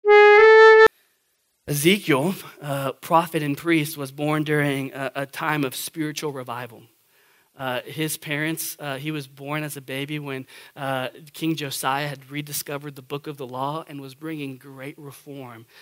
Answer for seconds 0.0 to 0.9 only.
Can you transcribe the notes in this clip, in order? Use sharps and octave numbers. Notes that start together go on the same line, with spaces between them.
G#4
A4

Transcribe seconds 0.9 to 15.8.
Ezekiel, prophet and priest, was born during a time of spiritual revival. Uh, his parents, uh, he was born as a baby when uh, King Josiah had rediscovered the book of the law and was bringing great reform